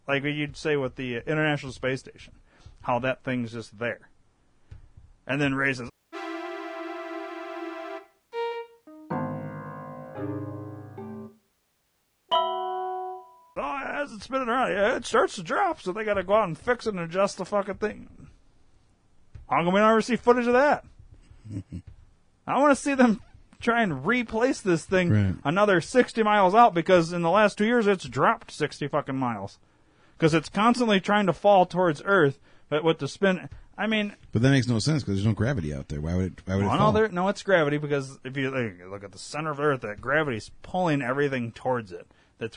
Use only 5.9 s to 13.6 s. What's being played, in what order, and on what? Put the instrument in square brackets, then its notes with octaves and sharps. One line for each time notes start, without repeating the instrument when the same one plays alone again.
[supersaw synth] E4 F4 G4 E5
[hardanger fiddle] A#4
[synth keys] D#4
[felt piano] G#1 [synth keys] D3 B3 [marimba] B4 F#5 A5
[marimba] G#2 C3 G4 [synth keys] D4 D#4 G#4
[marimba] A3 [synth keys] G4
[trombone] F#4 [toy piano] E5 F5 E6 [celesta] B5 F#7 G7